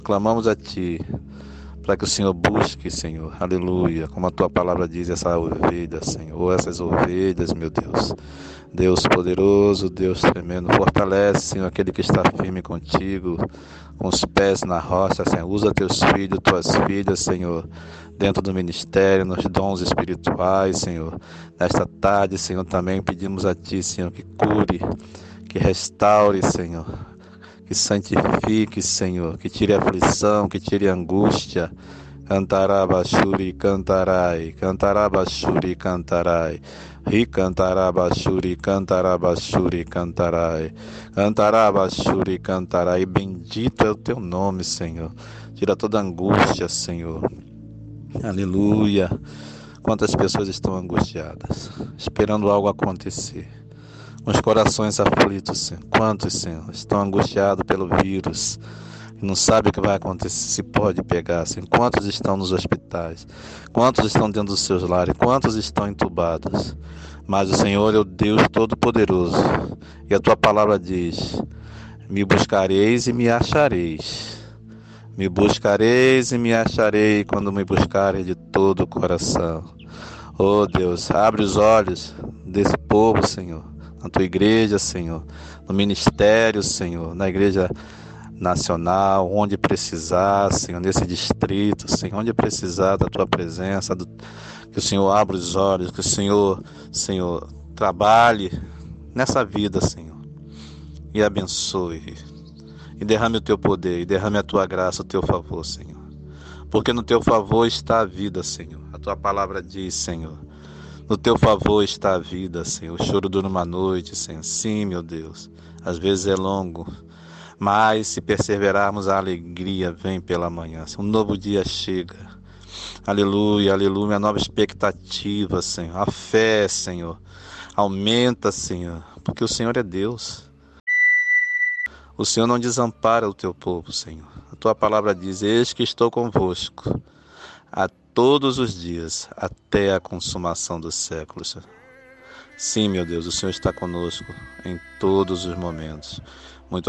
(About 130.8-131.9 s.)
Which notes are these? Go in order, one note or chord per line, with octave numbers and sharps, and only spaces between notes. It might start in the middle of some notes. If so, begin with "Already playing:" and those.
B6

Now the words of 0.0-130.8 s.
clamamos a Ti para que o Senhor busque, Senhor. Aleluia, como a Tua palavra diz, essa ovelha, Senhor, essas ovelhas, meu Deus. Deus poderoso, Deus tremendo, fortalece, Senhor, aquele que está firme contigo com os pés na rocha, Senhor. Usa teus filhos, tuas filhas, Senhor, dentro do ministério, nos dons espirituais, Senhor. Nesta tarde, Senhor, também pedimos a Ti, Senhor, que cure, que restaure, Senhor, que santifique, Senhor, que tire aflição, que tire angústia. Cantará Bashuri, cantarai, cantará Bashuri, cantarai. Ri cantará Bashuri, cantará Bashuri, cantarai. Cantará Bashuri, cantarai. Bendito é o teu nome, Senhor. Tira toda angústia, Senhor. Aleluia. Quantas pessoas estão angustiadas, esperando algo acontecer. Com os corações aflitos, Senhor. Quantos, Senhor, estão angustiados pelo vírus não sabe o que vai acontecer, se pode pegar. Assim. Quantos estão nos hospitais? Quantos estão dentro dos seus lares? Quantos estão entubados? Mas o Senhor é o Deus Todo-Poderoso. E a tua palavra diz: Me buscareis e me achareis. Me buscareis e me acharei quando me buscarem de todo o coração. Oh Deus, abre os olhos desse povo, Senhor, na tua igreja, Senhor, no ministério, Senhor, na igreja nacional, onde precisar, Senhor, nesse distrito, Senhor, onde precisar da tua presença, do, que o Senhor abra os olhos, que o Senhor, Senhor, trabalhe nessa vida, Senhor, e abençoe, e derrame o teu poder, e derrame a tua graça, o teu favor, Senhor. Porque no teu favor está a vida, Senhor. A tua palavra diz, Senhor. No teu favor está a vida, Senhor. O choro dura uma noite, Senhor. Sim, meu Deus. Às vezes é longo, Mas se perseverarmos, a alegria vem pela manhã. Um novo dia chega. Aleluia, aleluia. Nova expectativa, Senhor. A fé, Senhor. Aumenta, Senhor. Porque o Senhor é Deus.